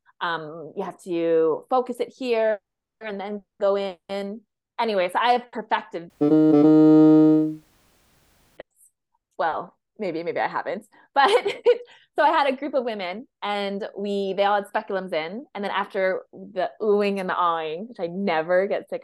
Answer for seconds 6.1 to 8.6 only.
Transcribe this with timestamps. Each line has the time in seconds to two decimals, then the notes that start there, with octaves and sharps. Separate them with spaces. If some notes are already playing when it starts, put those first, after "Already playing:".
6.21 D3
6.30 D#3
6.52 D3
6.63 D#3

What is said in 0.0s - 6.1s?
um, you have to focus it here and then go in. Anyway, so I have perfected